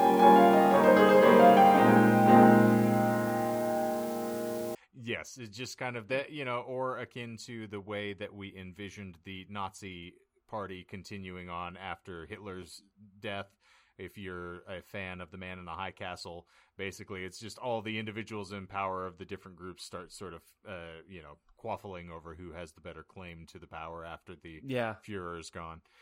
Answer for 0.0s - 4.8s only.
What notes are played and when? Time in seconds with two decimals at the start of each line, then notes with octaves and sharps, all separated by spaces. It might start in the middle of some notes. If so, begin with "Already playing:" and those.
Already playing: G3 A#3 C#4 F4 G5 G#5
0.19 G3 A#3 C#4 F4 G#5
0.36 F5
0.53 D#5
0.70 G3 A#3 D#4 C#5
0.83 C5
0.96 G#4
1.09 C5
1.22 G3 A#3 D#4 C#5
1.39 F5
1.57 G5
1.74 A#2 G#3 C4 D#4
2.26 A#2 G#3 C4 D#4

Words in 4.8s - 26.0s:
Yes, it's just kind of that, you know, or akin to the way that we envisioned the Nazi party continuing on after Hitler's death. If you're a fan of The Man in the High Castle, basically it's just all the individuals in power of the different groups start sort of, uh, you know, quaffling over who has the better claim to the power after the Yeah, Fuhrer is gone.